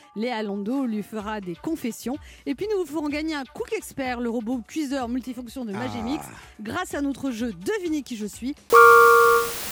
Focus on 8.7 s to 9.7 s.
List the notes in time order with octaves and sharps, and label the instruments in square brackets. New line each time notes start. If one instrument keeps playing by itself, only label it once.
[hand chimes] A#4 C#6 D6 F6